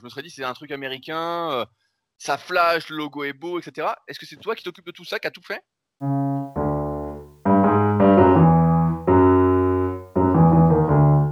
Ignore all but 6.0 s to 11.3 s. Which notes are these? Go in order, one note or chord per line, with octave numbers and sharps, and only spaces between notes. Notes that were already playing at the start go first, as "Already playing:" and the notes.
Already playing: C#3
D2 D3
G2 G3
G#2 G#3
G2 G3
F#2 F#3
E2 E3
F#2 F#3
F#2 F#3
E2 E3
E2 E3
D#2 D#3
D2 D3